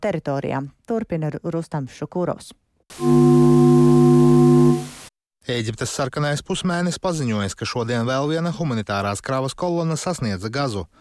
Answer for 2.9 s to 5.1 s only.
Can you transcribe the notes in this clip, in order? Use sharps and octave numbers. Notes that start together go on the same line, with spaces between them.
D3 B3 F4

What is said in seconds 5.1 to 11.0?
Ēģiptes sarkanais pusmēnesis paziņoja, ka šodien vēl viena humanitārās kravas kolona sasniedza gazu,